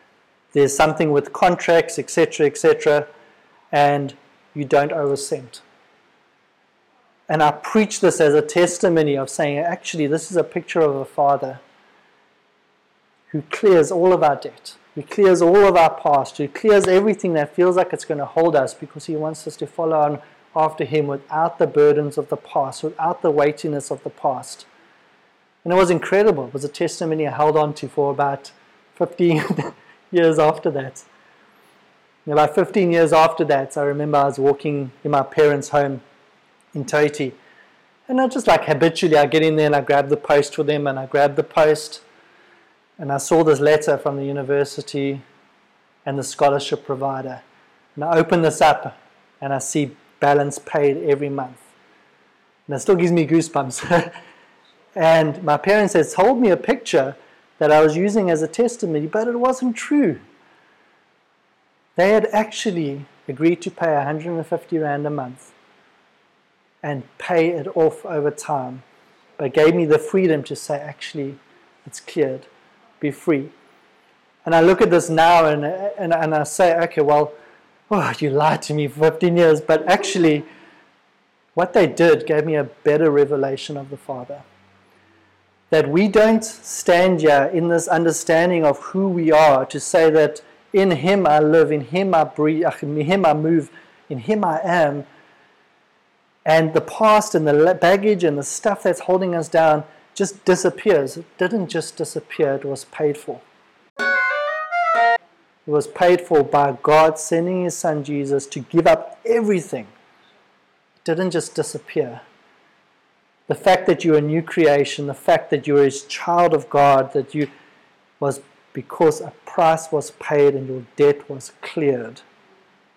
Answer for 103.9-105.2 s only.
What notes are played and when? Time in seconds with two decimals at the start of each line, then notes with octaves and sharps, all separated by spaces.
103.99 C#5 F#5
104.15 C5
104.31 D5
104.48 D#5
104.71 F5
104.83 E5
104.95 A#4 F5